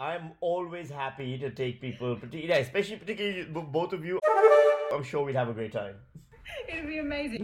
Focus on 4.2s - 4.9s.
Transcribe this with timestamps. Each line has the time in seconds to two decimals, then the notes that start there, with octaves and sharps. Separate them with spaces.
4.22 D#5
4.29 A4
4.35 G4
4.42 A4
4.48 D5